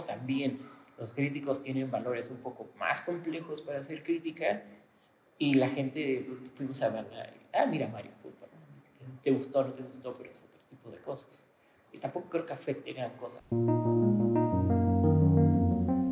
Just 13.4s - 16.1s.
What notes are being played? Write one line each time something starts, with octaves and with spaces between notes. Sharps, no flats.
A#2
D#4
A#2
G#3
A#2
D#4
F#2
A#3
F#2
D#3
F#2
A#3
F2
F#3
C4